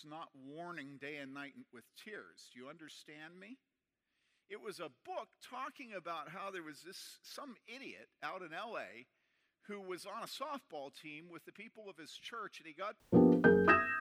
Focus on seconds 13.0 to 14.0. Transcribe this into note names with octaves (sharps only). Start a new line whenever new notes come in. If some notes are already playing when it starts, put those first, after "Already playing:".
F3 A#3 B3 D4 G4
F#1 G#4 A#4 G6
D#6 E6 G6 G#6 A#6 E7